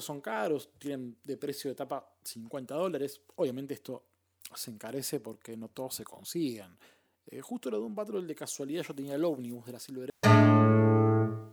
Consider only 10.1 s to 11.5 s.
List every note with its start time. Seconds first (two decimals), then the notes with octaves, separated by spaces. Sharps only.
10.23 A2 G#3 D4